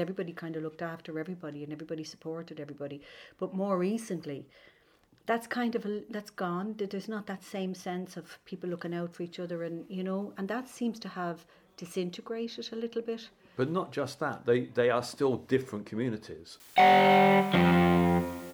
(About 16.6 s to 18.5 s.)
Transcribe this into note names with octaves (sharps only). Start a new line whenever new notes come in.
G3 F#5
F2 F3